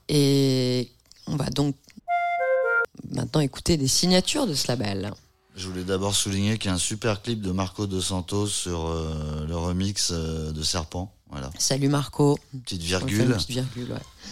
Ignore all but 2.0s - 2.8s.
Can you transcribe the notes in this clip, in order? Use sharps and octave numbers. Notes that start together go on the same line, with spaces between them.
F5
C5
A#4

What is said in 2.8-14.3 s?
maintenant écouter des signatures de ce label. Je voulais d'abord souligner qu'il y a un super clip de Marco De Santos sur euh, le remix euh, de Serpent. Voilà. Salut Marco. Petite fait une virgule. petite virgule, ouais.